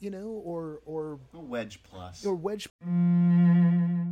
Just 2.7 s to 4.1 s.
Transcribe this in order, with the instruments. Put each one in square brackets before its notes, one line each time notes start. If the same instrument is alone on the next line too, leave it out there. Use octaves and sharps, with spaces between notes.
[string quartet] F3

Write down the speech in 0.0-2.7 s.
you know or or wedge plus. or Wedge